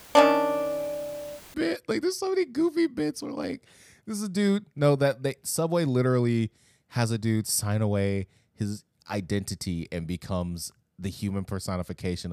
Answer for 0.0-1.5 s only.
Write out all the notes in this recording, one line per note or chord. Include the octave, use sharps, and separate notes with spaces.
D#3 C#4 D4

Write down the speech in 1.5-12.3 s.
bit. Like, there's so many goofy bits where, like, this is a dude. No, that they, Subway literally has a dude sign away his identity and becomes the human personification